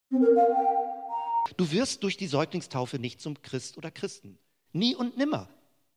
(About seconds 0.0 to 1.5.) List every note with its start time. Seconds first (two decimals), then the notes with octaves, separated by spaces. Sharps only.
0.11 C4
0.21 A#4
0.36 F5
0.51 G5
1.10 A#5